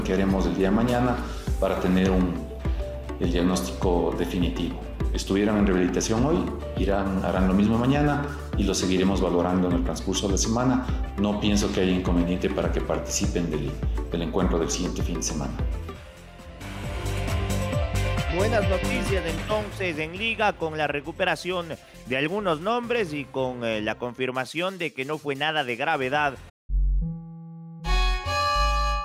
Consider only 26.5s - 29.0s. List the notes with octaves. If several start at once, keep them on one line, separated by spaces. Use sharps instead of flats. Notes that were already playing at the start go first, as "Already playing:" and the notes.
F#1
E3
F1 F#4 G#5
F2 D5 G#5
G#1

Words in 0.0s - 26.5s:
que haremos el día de mañana para tener el diagnóstico definitivo. Estuvieron en rehabilitación hoy, irán, harán lo mismo mañana y lo seguiremos valorando en el transcurso de la semana. No pienso que haya inconveniente para que participen del, del encuentro del siguiente fin de semana. Buenas noticias entonces en liga con la recuperación de algunos nombres y con eh, la confirmación de que no fue nada de gravedad